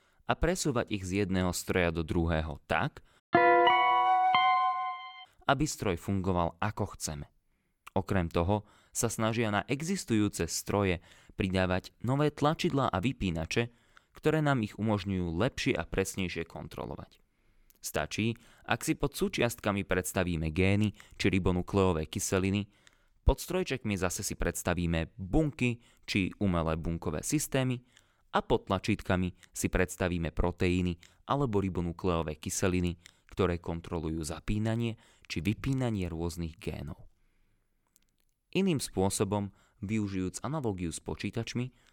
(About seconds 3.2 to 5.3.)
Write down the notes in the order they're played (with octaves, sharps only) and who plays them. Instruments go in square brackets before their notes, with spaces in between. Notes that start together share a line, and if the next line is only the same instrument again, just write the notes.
[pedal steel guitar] F4 B4
[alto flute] F#5 [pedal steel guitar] B5 C#6
[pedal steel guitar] C6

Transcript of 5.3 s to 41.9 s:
aby stroj fungoval ako chceme. Okrem toho sa snažia na existujúce stroje pridávať nové tlačidlá a vypínače, ktoré nám ich umožňujú lepšie a presnejšie kontrolovať. Stačí, ak si pod súčiastkami predstavíme gény či ribonukleové kyseliny, pod strojčekmi zase si predstavíme bunky či umelé bunkové systémy a pod tlačítkami si predstavíme proteíny alebo ribonukleové kyseliny, ktoré kontrolujú zapínanie či vypínanie rôznych génov. Iným spôsobom, využijúc analogiu s počítačmi,